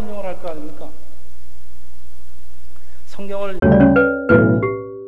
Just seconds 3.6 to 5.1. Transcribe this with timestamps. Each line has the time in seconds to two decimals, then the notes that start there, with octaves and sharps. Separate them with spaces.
3.62 D2 C#3 G3 C#5
3.72 D5
3.80 C#4 C#5
3.96 B4
4.29 B1 A2 E3 B3 B4
4.63 G4